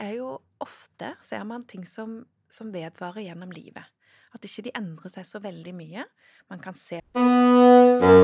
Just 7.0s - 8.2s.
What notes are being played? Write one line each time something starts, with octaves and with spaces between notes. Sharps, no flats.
B3
F#2